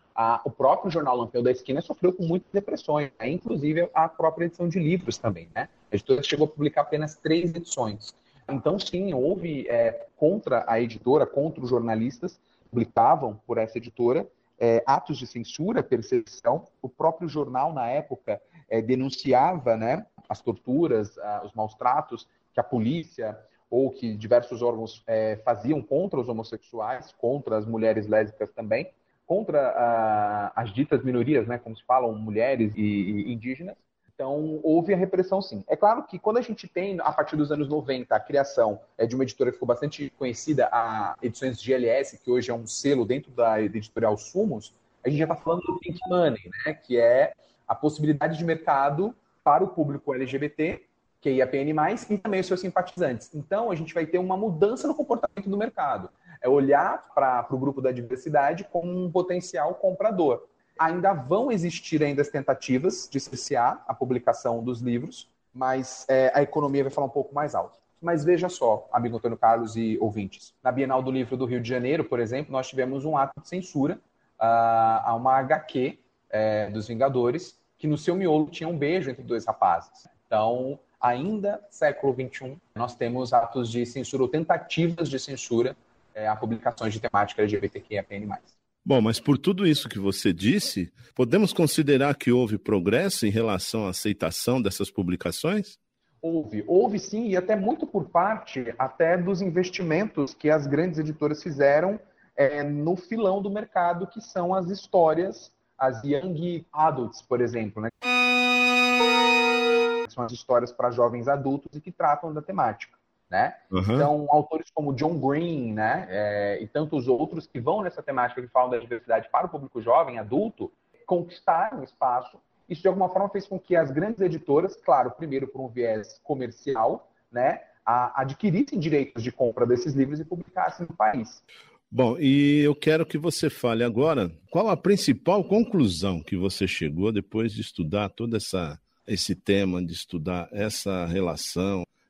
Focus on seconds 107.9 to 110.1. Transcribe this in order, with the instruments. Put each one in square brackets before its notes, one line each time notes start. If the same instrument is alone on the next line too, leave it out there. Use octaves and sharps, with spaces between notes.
[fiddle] B3 D#6
[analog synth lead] A#4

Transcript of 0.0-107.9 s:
a, o próprio jornal Lampião da Esquina sofreu com muitas depressões, né? inclusive a própria edição de livros também, né? A editora chegou a publicar apenas três edições. Então, sim, houve é, contra a editora, contra os jornalistas, publicavam por essa editora, é, atos de censura, perseguição. O próprio jornal, na época, é, denunciava né, as torturas, os maus tratos que a polícia ou que diversos órgãos é, faziam contra os homossexuais, contra as mulheres lésbicas também contra a, as ditas minorias, né, como se falam, mulheres e, e, indígenas. Então, houve a repressão, sim. É claro que quando a gente tem, a partir dos anos 90, a criação é, de uma editora que ficou bastante conhecida, a Edições GLS, que hoje é um selo dentro da editorial Sumos, a gente já está falando do Pink Money, né, que é a possibilidade de mercado para o público LGBT, que é IAPN+, e também os seus simpatizantes. Então, a gente vai ter uma mudança no comportamento do mercado é olhar para o grupo da diversidade como um potencial comprador. Ainda vão existir ainda as tentativas de cercear a publicação dos livros, mas é, a economia vai falar um pouco mais alto. Mas veja só, amigo Antônio Carlos e ouvintes, na Bienal do Livro do Rio de Janeiro, por exemplo, nós tivemos um ato de censura uh, a uma HQ é, dos Vingadores, que no seu miolo tinha um beijo entre dois rapazes. Então, ainda século XXI, nós temos atos de censura ou tentativas de censura é, a publicações de temática LGBTQIAPN+. Bom, mas por tudo isso que você disse, podemos considerar que houve progresso em relação à aceitação dessas publicações? Houve, houve sim, e até muito por parte até dos investimentos que as grandes editoras fizeram é, no filão do mercado, que são as histórias, as young adults, por exemplo, né,